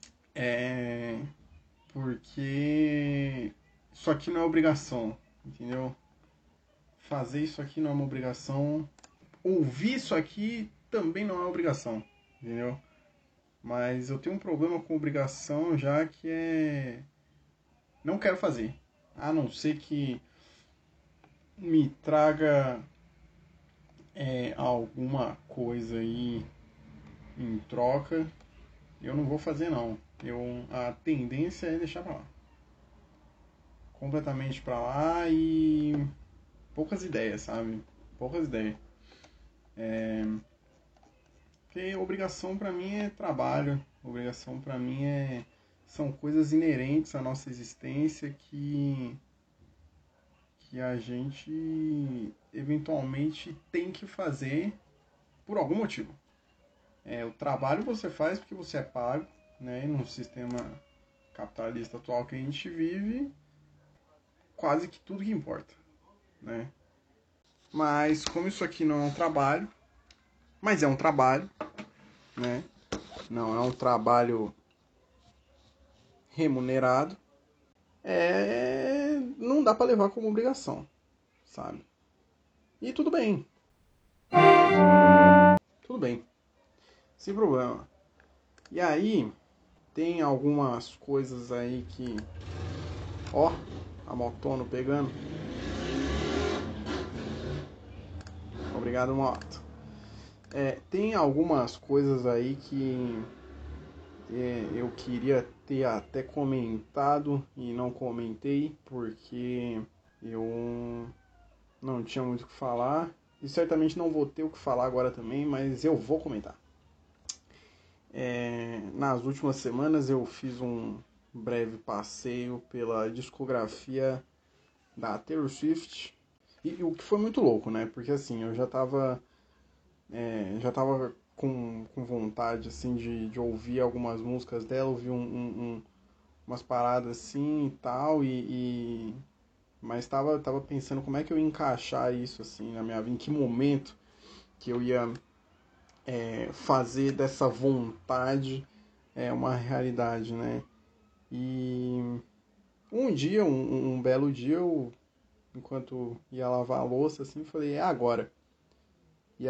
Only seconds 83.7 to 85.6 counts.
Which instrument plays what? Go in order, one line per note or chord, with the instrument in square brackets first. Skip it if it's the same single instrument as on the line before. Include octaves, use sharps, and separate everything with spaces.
[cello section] D#3 G4 F5 [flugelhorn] F4
[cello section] F#2 [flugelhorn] D4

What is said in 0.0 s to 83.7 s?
É. Porque isso aqui não é obrigação, entendeu? Fazer isso aqui não é uma obrigação. Ouvir isso aqui também não é obrigação, entendeu? Mas eu tenho um problema com obrigação já que é. Não quero fazer. A não ser que me traga é, alguma coisa aí em troca, eu não vou fazer não. Eu, a tendência é deixar pra lá. Completamente pra lá e poucas ideias, sabe? Poucas ideias. É... Porque obrigação para mim é trabalho, obrigação para mim é são coisas inerentes à nossa existência que que a gente eventualmente tem que fazer por algum motivo. É, o trabalho você faz porque você é pago, né? E no sistema capitalista atual que a gente vive, quase que tudo que importa, né? Mas como isso aqui não é um trabalho, mas é um trabalho, né? Não é um trabalho remunerado, é, não dá para levar como obrigação, sabe? E tudo bem,